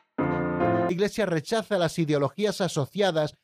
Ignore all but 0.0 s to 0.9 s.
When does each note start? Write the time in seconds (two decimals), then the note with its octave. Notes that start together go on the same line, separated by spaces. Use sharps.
0.18 F2 D3 F3
0.60 A2 F3 C4 F4